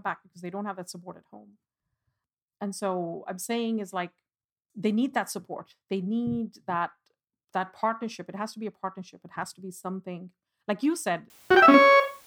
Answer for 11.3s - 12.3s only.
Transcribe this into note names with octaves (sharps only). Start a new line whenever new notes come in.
F#4
G5
E5
C#4
C#5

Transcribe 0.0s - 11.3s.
back because they don't have that support at home. And so I'm saying is like they need that support. They need that that partnership. It has to be a partnership. It has to be something like you said.